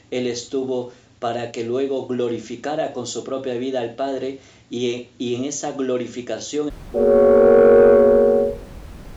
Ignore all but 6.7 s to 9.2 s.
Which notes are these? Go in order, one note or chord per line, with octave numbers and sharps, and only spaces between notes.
A#3 B3 F#4 G#4 A#4 C#5